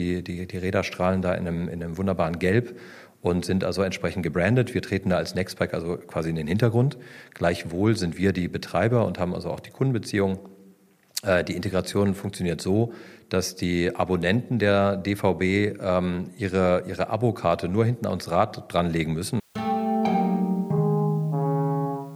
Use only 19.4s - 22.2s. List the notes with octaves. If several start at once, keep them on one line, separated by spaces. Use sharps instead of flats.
A3 G4
F#3 G3 A#3 D#4 G5
D#3 G#3
C#3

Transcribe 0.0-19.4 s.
Die, die, die Räder strahlen da in einem, in einem wunderbaren Gelb und sind also entsprechend gebrandet. Wir treten da als Nextbike also quasi in den Hintergrund. Gleichwohl sind wir die Betreiber und haben also auch die Kundenbeziehung. Äh, die Integration funktioniert so, dass die Abonnenten der DVB ähm, ihre, ihre Abokarte nur hinten ans Rad dranlegen müssen,